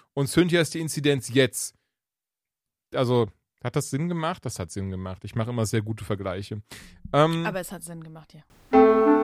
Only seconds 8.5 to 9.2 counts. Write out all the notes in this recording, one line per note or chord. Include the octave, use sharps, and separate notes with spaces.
A3 C4
D4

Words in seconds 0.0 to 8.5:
Und Cynthia ist die Inzidenz jetzt. Also, hat das Sinn gemacht? Das hat Sinn gemacht. Ich mache immer sehr gute Vergleiche. Ähm, Aber es hat Sinn gemacht, ja.